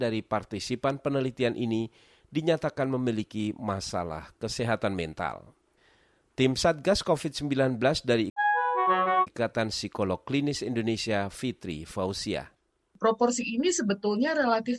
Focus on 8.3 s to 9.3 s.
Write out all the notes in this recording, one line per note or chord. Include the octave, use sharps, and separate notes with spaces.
G#5
B4
F#4
F#3
F#4